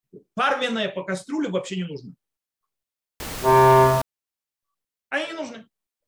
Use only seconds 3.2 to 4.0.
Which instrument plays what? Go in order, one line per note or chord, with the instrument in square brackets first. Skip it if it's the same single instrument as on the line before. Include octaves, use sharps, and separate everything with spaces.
[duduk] C3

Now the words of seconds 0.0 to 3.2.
парвенные по кастрюле вообще не нужны.